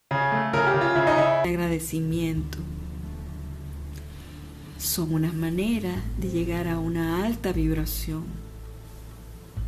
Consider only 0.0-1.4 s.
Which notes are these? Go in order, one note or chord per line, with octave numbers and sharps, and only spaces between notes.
C#3
A3
C#3 A#4
G4
C#3
F4
C#3 E4
D#4
C#3 E4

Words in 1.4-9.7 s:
agradecimiento son una manera de llegar a una alta vibración.